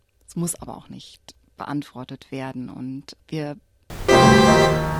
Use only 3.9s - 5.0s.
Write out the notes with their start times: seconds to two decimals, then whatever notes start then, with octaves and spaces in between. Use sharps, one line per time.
4.09 C2 C3 F3 G4 C5 B6
4.22 D2 G2
4.46 A#1 D#2